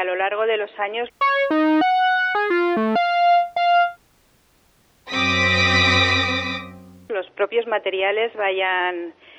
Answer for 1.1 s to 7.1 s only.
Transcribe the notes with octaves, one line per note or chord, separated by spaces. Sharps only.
C#5
D#4
F#5
G#4
F4
A3
F5
F5
F#2 C4 D6 D#6 A#6 B6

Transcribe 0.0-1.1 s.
a lo largo de los años